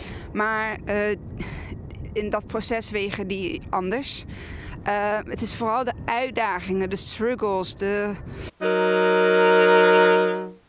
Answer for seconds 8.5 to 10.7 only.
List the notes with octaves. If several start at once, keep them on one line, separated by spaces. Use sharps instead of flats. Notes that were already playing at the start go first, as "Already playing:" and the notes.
F#3 D#4 A#4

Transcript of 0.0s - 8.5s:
Maar uh, in dat proces wegen die anders. Uh, het is vooral de uitdagingen, de struggles, de